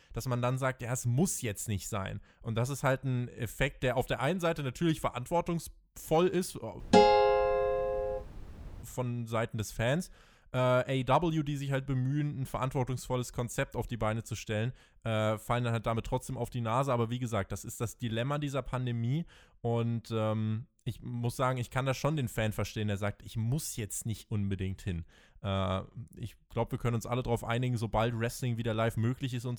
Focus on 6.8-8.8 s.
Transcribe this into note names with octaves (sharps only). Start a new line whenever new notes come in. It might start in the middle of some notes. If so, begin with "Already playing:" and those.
G#4 C5 F5